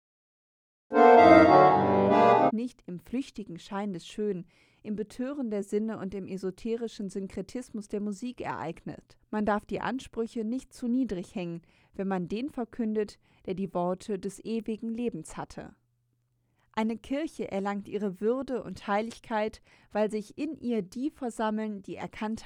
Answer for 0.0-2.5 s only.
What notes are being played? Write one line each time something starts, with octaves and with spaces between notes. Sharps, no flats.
A#3 B3 D4 A4 A#4 C5
F#2 A2 D#4 E5 F5 A#5
D3 F#3 C#4 F#4
G2 B2 G3
A3 A#3 D4 G4 G#4 B4
D#3 C4 D#4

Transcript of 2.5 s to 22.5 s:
nicht im flüchtigen Schein des Schönen, im Betören der Sinne und im esoterischen Synkretismus der Musik ereignet. Man darf die Ansprüche nicht zu niedrig hängen, wenn man den verkündet, der die Worte des ewigen Lebens hatte. Eine Kirche erlangt ihre Würde und Heiligkeit, weil sich in ihr die versammeln, die erkannt